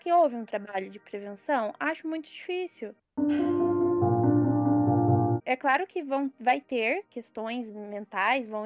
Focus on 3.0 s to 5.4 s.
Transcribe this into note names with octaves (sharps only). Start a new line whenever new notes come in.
D4
F4
F4
F4
A#2
D4
D4
D4
A#2
A#2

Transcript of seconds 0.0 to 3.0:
que houve um trabalho de prevenção? Acho muito difícil.